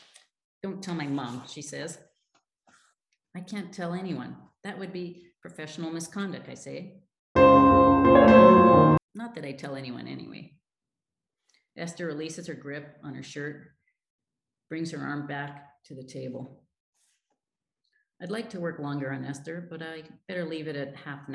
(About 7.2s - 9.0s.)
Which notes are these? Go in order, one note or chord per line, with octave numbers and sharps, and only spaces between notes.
C#2 C5
C#3
C#2
C#2
A#2 C5
C#5
A3
C5
F#3
A#2
D#3